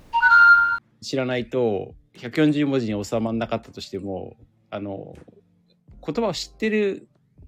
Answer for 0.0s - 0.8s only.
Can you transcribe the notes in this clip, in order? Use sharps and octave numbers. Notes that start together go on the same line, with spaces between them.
A#5
F#6
F6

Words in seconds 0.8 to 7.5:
知らないと、140文字に収まらなかったとしても、あの、言葉を知ってる、